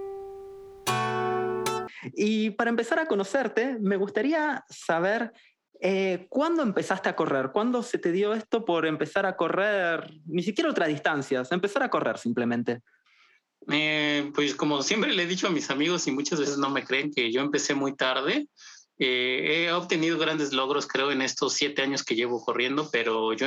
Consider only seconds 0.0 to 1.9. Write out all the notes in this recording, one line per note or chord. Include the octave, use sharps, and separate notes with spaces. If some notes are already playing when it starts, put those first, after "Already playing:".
Already playing: G4
B2 A3 F#4 A4
A4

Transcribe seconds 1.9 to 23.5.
Y para empezar a conocerte, me gustaría saber eh, ¿Cuándo empezaste a correr? ¿Cuándo se te dio esto por empezar a correr, ni siquiera otras distancias, empezar a correr simplemente? Eh, pues como siempre le he dicho a mis amigos y muchas veces no me creen que yo empecé muy tarde. Eh, he obtenido grandes logros, creo, en estos siete años que llevo corriendo, pero yo